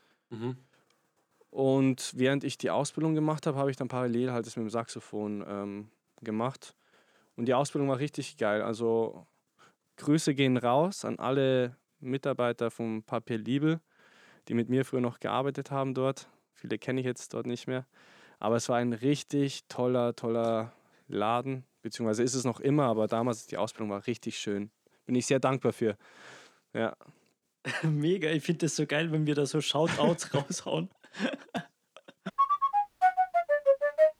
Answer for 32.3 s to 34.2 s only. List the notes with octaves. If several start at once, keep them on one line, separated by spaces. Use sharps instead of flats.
C#6
D6
C#6
G#5
F#5
F#5
F5
D5
C#5
D5
D#5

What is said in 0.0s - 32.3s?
Mhm. Und während ich die Ausbildung gemacht habe, habe ich dann parallel halt das mit dem Saxophon ähm, gemacht. Und die Ausbildung war richtig geil. Also Grüße gehen raus an alle Mitarbeiter vom Papier Liebe, die mit mir früher noch gearbeitet haben dort. Viele kenne ich jetzt dort nicht mehr. Aber es war ein richtig toller, toller Laden. Beziehungsweise ist es noch immer, aber damals die Ausbildung war richtig schön. Bin ich sehr dankbar für. Ja. Mega, ich finde das so geil, wenn wir da so Shoutouts raushauen.